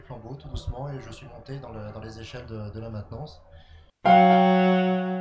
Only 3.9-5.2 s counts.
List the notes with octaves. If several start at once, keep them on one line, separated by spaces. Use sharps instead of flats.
F#3 F5 G5
F5 G5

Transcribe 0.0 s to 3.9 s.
flambeau tout doucement et je suis monté dans, le- dans les échelles de, de la maintenance.